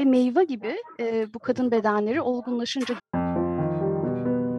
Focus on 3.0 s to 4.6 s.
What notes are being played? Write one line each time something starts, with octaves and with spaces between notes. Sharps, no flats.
F2
F3
D#3
G3
B2
B3